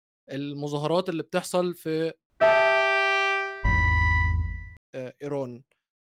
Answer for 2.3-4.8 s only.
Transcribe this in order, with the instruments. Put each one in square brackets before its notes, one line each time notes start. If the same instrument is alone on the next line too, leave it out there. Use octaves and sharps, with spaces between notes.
[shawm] G4 [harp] E5 A5 D#6
[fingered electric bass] G#1 E2 [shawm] B5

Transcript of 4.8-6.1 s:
آه إيران.